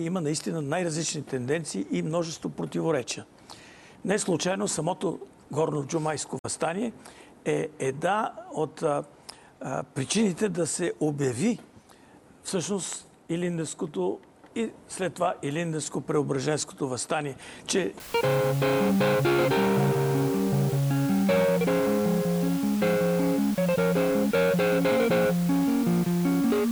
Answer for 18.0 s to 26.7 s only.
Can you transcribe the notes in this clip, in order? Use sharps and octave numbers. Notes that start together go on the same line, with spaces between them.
A#4
C#3 G#4 C5
C#3
C#4 G#4 C5
G3
C#3 G#4 C5
C#3
F4 G#4
C#4 C5
G4 A#4
G3
C#3
C#3
C#4
G3
C#3
C#3
C#4
G3
F3 A#4 C#5
F3
A#4
C#4 G#4 C5
G#3
F3
F3
C#4
G#3
F3 G#4 C5
F3
C#4
G#3
F3 C#5
C5
F3 A#4 C#5
C#4 G#4 C5
G#3
F3 A#4 C#5
F3
G#4 C5
C#4
G#4 C5
A#3
A#4
F3 G#4 C5
F3
C#4
A#3
F3
F3
C#4
A#3
G#4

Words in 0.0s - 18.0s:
има наистина най-различни тенденции и множество противоречия. Не случайно самото горно-джумайско възстание е една от а, причините да се обяви всъщност Илиндеското и след това Илинденско-Преображенското възстание, че